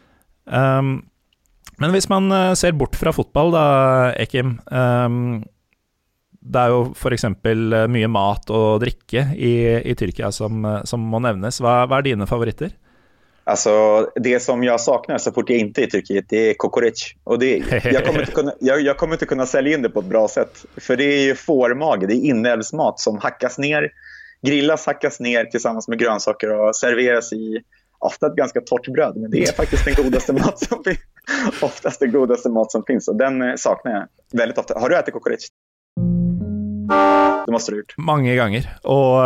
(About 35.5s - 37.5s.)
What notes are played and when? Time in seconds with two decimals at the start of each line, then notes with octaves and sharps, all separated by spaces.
35.97 G1 A#2 F3
36.37 F#2 G#3
36.90 D4 G4 A#4
37.10 D#5